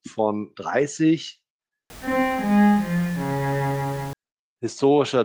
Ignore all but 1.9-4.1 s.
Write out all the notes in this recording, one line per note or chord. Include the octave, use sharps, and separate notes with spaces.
C4
G#3
F3
C#3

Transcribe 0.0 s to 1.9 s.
von 30.